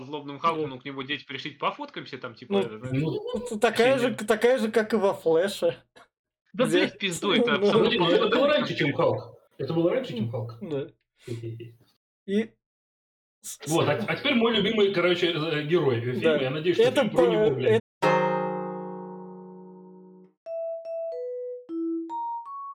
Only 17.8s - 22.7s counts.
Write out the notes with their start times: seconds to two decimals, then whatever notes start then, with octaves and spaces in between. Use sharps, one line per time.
18.02 D#3 F#3 G#4 C5
20.46 E5
20.85 E5
21.12 B4
21.69 E4
22.10 A#5
22.46 C#6